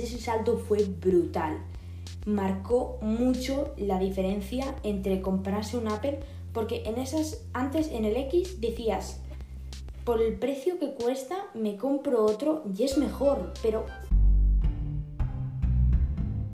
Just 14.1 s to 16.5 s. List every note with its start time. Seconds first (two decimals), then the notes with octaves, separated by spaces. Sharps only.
14.11 G1
14.61 A1 D3
15.20 G2 C3
15.62 B1 C#3
15.93 D2 C#4
16.17 G#1 C#2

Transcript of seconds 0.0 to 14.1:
Ese salto fue brutal. Marcó mucho la diferencia entre comprarse un Apple, porque en esas, antes en el X decías, por el precio que cuesta me compro otro y es mejor, pero